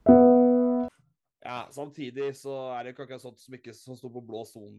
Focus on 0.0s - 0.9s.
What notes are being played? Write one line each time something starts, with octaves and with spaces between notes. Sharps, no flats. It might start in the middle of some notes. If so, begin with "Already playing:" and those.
B3 E5